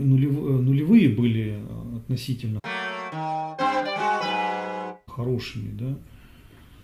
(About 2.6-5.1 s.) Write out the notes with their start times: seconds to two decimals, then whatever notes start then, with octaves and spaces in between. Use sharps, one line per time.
2.64 F#3 A3 A#3
3.12 D#3
3.59 G2 C4 C5
3.82 G3 D5
3.96 G3 G#3 F#4
4.20 G#2 F#3 B4